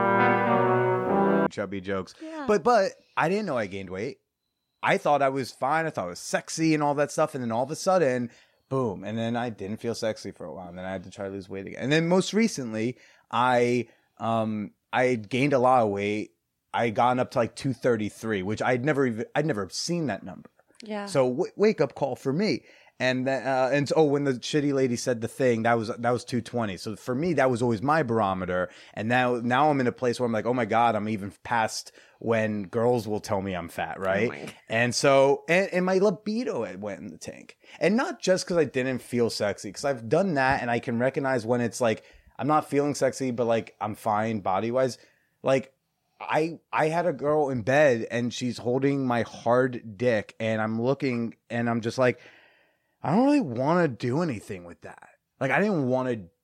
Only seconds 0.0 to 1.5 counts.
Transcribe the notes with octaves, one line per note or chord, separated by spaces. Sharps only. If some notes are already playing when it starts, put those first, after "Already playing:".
Already playing: A#2 G3
B3
B2 F#3 A#3
F#2 E3 G3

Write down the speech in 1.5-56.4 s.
chubby jokes. Yeah. But but I didn't know I gained weight. I thought I was fine. I thought I was sexy and all that stuff. And then all of a sudden, boom. And then I didn't feel sexy for a while. And then I had to try to lose weight again. And then most recently, I um I gained a lot of weight. I gotten up to like 233, which I'd never even I'd never seen that number. Yeah. So w- wake up call for me. And then, uh, and oh, when the shitty lady said the thing, that was, that was 220. So for me, that was always my barometer. And now, now I'm in a place where I'm like, oh my God, I'm even past when girls will tell me I'm fat, right? my- and so, and, and my libido went in the tank. And not just because I didn't feel sexy, because I've done that and I can recognize when it's like, I'm not feeling sexy, but like I'm fine body wise. Like I I had a girl in bed and she's holding my hard dick and I'm looking and I'm just like I don't really want to do anything with that. Like I didn't want to